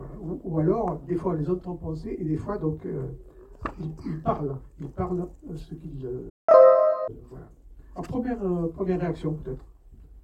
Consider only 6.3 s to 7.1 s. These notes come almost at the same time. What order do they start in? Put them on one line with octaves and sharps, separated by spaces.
E5 D#5 C5